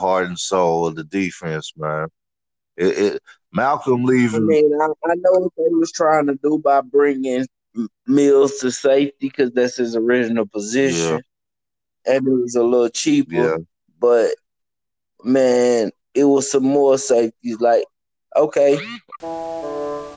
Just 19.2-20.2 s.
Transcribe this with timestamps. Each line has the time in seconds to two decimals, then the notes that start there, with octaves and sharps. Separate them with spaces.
19.23 E3
19.62 D3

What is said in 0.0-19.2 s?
heart and soul of the defense, man. It, it Malcolm leaving. I mean, I, I know what they was trying to do by bringing Mills to safety because that's his original position, and it was a little cheaper. yeah, But man, it was some more safeties. Like, okay,